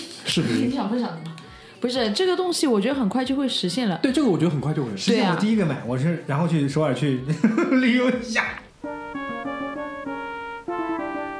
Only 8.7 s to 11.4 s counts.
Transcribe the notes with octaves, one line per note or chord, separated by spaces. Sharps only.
D4 A#4
C#4 C#5
A#3
C#4 D5
C#4
D4 C#5
C#4 A#4
F4 A4
E4
E4
D4 G4
D4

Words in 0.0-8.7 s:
视你，想分享什么？不是这个东西，我觉得很快就会实现了。对这个我觉得很快就会。实际上对啊我第一个买，我是然后去首尔去旅游一下，